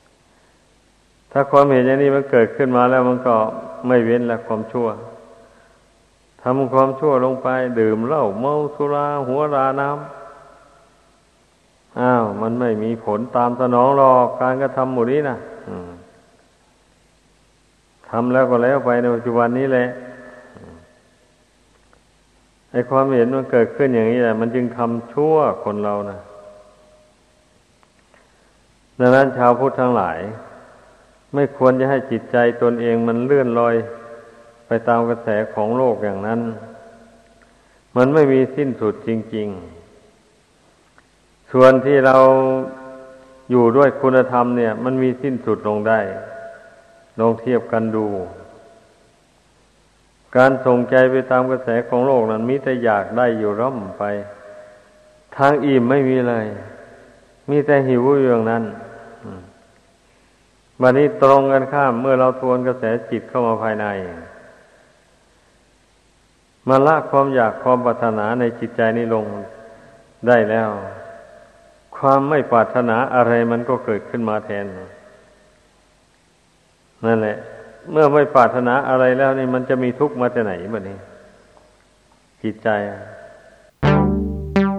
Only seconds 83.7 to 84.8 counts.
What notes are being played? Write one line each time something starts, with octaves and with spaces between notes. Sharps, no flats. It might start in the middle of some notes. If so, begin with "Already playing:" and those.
D2 D3 G3
G3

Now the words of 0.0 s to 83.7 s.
ถ้าความเห็นอย่างนี้มันเกิดขึ้นมาแล้วมันก็ไม่เว้นละความชั่วทำความชั่วลงไปดื่มเหล้าเมาสุราหัวราน้ำอ้าว มันไม่มีผลตามสนองหรอกการกระทำหมู่นี้นะทำแล้วก็แล้วไปในปัจจุบันนี้แหละไอ้ความเห็นมันเกิดขึ้นอย่างนี้แหละ มันจึงทำชั่วคนเรานะดังนั้นชาวพุทธทั้งหลายไม่ควรจะให้จิตใจตนเองมันเลื่อนลอยไปตามกระแสของโลกอย่างนั้นมันไม่มีสิ้นสุดจริง ๆส่วนที่เราอยู่ด้วยคุณธรรมเนี่ย มันมีสิ้นสุดลงได้ลองเทียบกันดูการส่งใจไปตามกระแสของโลกนั้นมิแต่อยากได้อยู่ร่ำไปทางอิ่มไม่มีเลยมีแต่หิวอย่างนั้นวันนี้ตรงกันข้ามเมื่อเราทวนกระแสจิตเข้ามาภายในมาละความอยากความปรารถนาในจิตใจนี้ลงได้แล้วความไม่ปรารถนาอะไรมันก็เกิดขึ้นมาแทนนั่นแหละเมื่อไม่ปรารถนาอะไรแล้วนี่มันจะมีทุกข์มาจากไหนบ้านี้จิตใจ